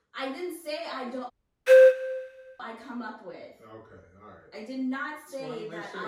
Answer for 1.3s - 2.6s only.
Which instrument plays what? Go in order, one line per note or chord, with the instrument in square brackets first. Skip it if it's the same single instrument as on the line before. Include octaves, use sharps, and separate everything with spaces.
[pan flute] C5